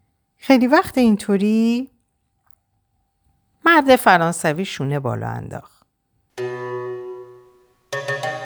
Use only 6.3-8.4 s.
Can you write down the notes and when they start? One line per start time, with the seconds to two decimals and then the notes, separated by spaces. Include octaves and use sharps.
6.38 B2
7.93 C#3
8.08 C#3
8.23 D#3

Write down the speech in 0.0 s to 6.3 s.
خیلی وقت اینطوری؟ مرد فرانسوی شونه بالا انداخت.